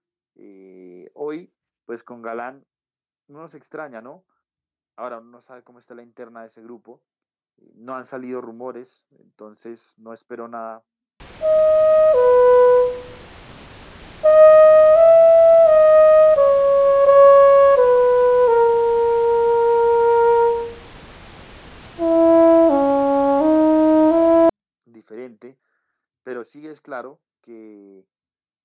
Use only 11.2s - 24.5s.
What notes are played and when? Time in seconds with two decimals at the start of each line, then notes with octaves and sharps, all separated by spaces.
11.43 D#5
12.14 B4
14.25 D#5
14.96 E5
15.66 D#5
16.36 C#5
17.07 C#5
17.77 B4
18.48 A#4
22.00 E4
22.70 C#4
23.41 D#4
24.11 E4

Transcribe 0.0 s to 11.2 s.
Eh, hoy, pues con Galán no nos extraña, ¿no? Ahora uno no sabe cómo está la interna de ese grupo, no han salido rumores, entonces no espero nada